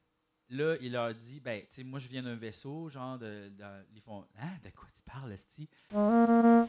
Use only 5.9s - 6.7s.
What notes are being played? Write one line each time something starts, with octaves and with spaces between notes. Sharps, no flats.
G#3
A#3
A#3
A#3